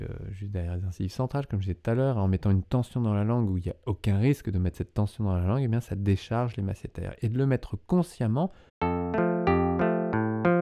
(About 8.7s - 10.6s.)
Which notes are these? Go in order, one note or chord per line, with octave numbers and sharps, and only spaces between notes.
F2 A4
F3 A3
F2 G4
F3 A3
A2
F3